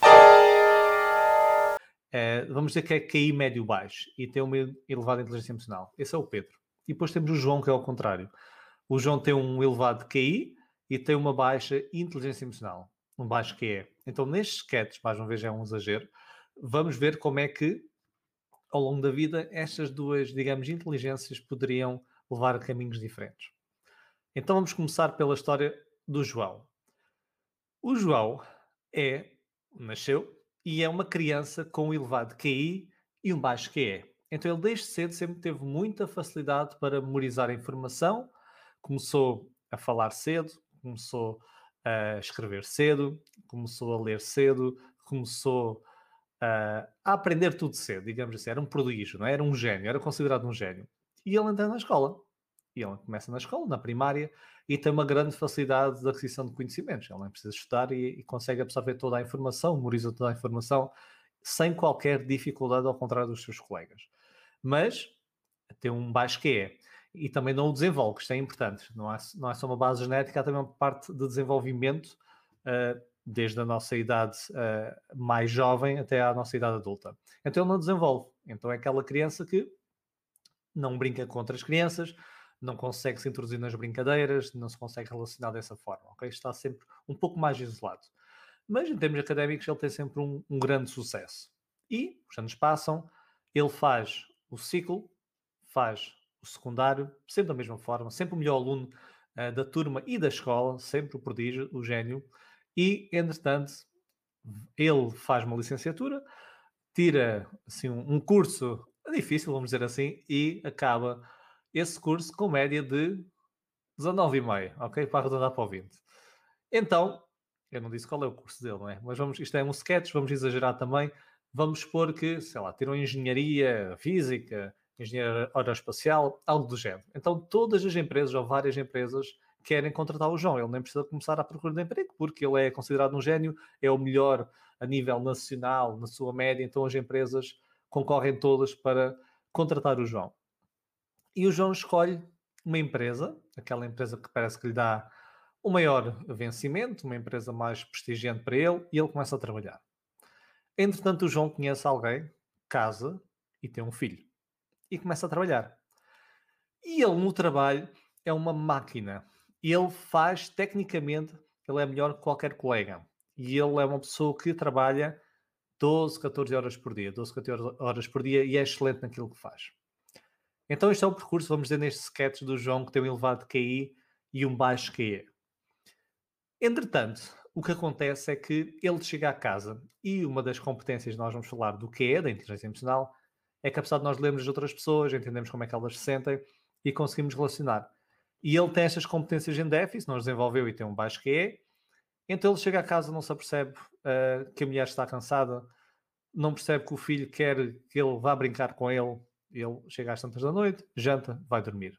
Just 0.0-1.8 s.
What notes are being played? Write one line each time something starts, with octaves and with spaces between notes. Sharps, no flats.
G#4 A#4 D5 D#5 G5 A5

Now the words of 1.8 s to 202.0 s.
É, vamos dizer que é QI médio-baixo e tem uma elevada inteligência emocional. Esse é o Pedro. E depois temos o João, que é ao contrário. O João tem um elevado QI e tem uma baixa inteligência emocional. Um baixo QE. Então, nestes sketches, mais uma vez é um exagero, vamos ver como é que, ao longo da vida, estas duas, digamos, inteligências poderiam levar a caminhos diferentes. Então vamos começar pela história do João. O João é, nasceu e é uma criança com um elevado QI e um baixo QE. Então ele desde cedo sempre teve muita facilidade para memorizar a informação, começou a falar cedo, começou a escrever cedo, começou a ler cedo, começou a, a aprender tudo cedo, digamos assim, era um prodígio, não é? era um gênio, era considerado um gênio. E ele entra na escola e ele começa na escola, na primária, e tem uma grande facilidade de aquisição de conhecimentos. Ele nem precisa estudar e, e consegue absorver toda a informação, memoriza toda a informação, sem qualquer dificuldade, ao contrário dos seus colegas. Mas tem um baixo que é. E também não o desenvolve, isto é importante. Não é, não é só uma base genética, há também uma parte de desenvolvimento, uh, desde a nossa idade uh, mais jovem até à nossa idade adulta. Então ele não desenvolve. Então é aquela criança que não brinca com outras crianças, não consegue se introduzir nas brincadeiras, não se consegue relacionar dessa forma, ok? Está sempre um pouco mais isolado. Mas em termos académicos ele tem sempre um, um grande sucesso. E os anos passam, ele faz o ciclo, faz o secundário, sempre da mesma forma, sempre o melhor aluno uh, da turma e da escola, sempre o prodígio, o gênio, e entretanto ele faz uma licenciatura, tira assim, um, um curso difícil, vamos dizer assim, e acaba esse curso com média de 19,5, ok? Para arredondar para o 20. Então, eu não disse qual é o curso dele, não é? Mas vamos, isto é um sketch, vamos exagerar também. Vamos supor que, sei lá, tiram engenharia física, engenharia aeroespacial, algo do género. Então, todas as empresas, ou várias empresas, querem contratar o João. Ele nem precisa começar a procurar de emprego, porque ele é considerado um gênio, é o melhor a nível nacional, na sua média. Então, as empresas concorrem todas para contratar o João. E o João escolhe uma empresa, aquela empresa que parece que lhe dá o maior vencimento, uma empresa mais prestigiante para ele, e ele começa a trabalhar. Entretanto, o João conhece alguém, casa e tem um filho. E começa a trabalhar. E ele no trabalho é uma máquina. Ele faz, tecnicamente, ele é melhor que qualquer colega. E ele é uma pessoa que trabalha 12, 14 horas por dia. 12, 14 horas por dia e é excelente naquilo que faz. Então este é o percurso, vamos dizer, neste sketch do João que tem um elevado QI e um baixo QE. Entretanto, o que acontece é que ele chega à casa e uma das competências nós vamos falar do que é da inteligência emocional é que apesar de nós lermos de outras pessoas, entendemos como é que elas se sentem e conseguimos relacionar. E ele tem estas competências em déficit, não as desenvolveu e tem um baixo que é, então ele chega a casa, não se apercebe uh, que a mulher está cansada, não percebe que o filho quer que ele vá brincar com ele, ele chega às tantas da noite, janta, vai dormir.